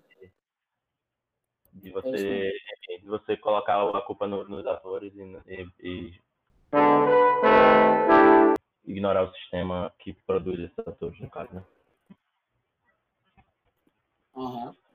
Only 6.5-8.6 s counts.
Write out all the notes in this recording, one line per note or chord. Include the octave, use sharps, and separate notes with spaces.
G#2 B2 D3
B4
D#2 D#3 A3 C4 B4
A3 D4 E4 G4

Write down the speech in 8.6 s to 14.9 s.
ignorar o sistema que produz esses atores, no caso, né? Uhum.